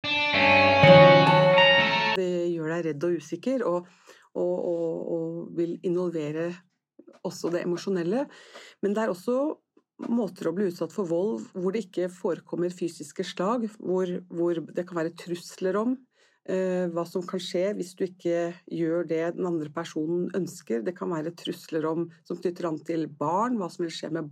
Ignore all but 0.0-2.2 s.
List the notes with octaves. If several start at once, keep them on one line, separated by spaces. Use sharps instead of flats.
D4
G2 A3 C#4
D#3 F3 F#3 F#4 C#5
A5
C#4 A#5
A3 A4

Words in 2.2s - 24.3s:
Det gjør deg redd og usikker, og, og, og, og vil involvere også det emosjonelle. Men det er også måter å bli utsatt for vold hvor det ikke forekommer fysiske slag, hvor, hvor det kan være trusler om eh, hva som kan skje hvis du ikke gjør det den andre personen ønsker. Det kan være trusler om, som knytter an til barn, hva som vil skje med